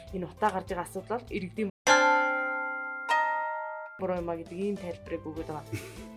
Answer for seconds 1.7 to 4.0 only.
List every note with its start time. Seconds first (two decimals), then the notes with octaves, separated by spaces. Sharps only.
1.87 C4 D4 G#5 A5 F6 C7
3.09 D#5 A5 A#5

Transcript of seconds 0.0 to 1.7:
энэ утаа гарч байгаа асуудал бол иргэдийн